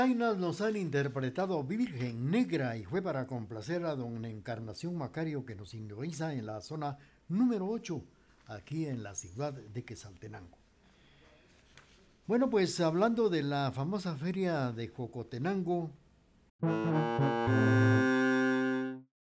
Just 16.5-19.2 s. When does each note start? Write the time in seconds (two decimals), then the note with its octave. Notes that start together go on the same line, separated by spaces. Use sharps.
16.62 A2 E3
16.84 E3
16.91 A#2 D#3
17.18 A#2 C#3
17.47 A2 C3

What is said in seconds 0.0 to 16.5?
Chinas nos han interpretado Virgen Negra y fue para complacer a don Encarnación Macario que nos sintoniza en la zona número 8, aquí en la ciudad de Quesaltenango. Bueno, pues hablando de la famosa feria de Jocotenango,